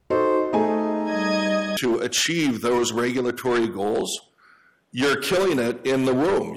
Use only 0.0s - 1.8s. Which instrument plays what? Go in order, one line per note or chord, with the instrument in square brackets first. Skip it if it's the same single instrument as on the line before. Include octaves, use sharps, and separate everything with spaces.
[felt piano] D#4 F#4 A4 [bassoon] C5
[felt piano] A3 G#4 G#5 [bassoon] D#4
[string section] G3 D#5 G#6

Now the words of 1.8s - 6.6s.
to achieve those regulatory goals, you're killing it in the womb.